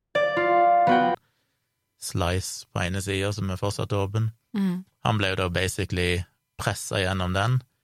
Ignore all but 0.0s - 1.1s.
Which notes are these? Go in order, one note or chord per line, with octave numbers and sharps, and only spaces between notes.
D5
F4
B3 F#4 G5